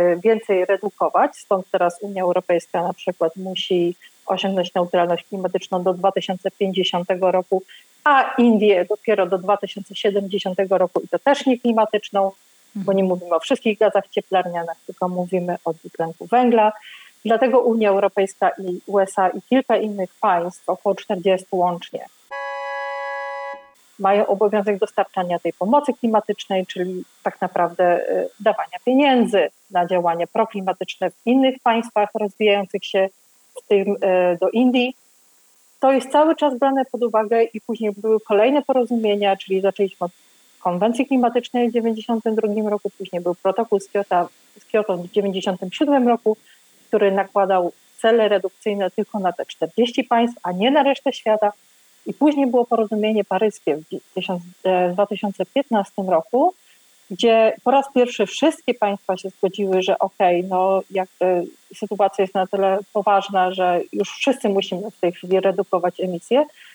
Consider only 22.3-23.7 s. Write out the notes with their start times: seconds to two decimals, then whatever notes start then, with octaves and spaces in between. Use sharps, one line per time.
22.31 C#5 G#5 B5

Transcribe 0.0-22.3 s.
więcej redukować, stąd teraz Unia Europejska na przykład musi osiągnąć neutralność klimatyczną do 2050 roku, a Indie dopiero do 2070 roku i to też nie klimatyczną, bo nie mówimy o wszystkich gazach cieplarnianych, tylko mówimy o dwutlenku węgla. Dlatego Unia Europejska i USA i kilka innych państw, około 40 łącznie,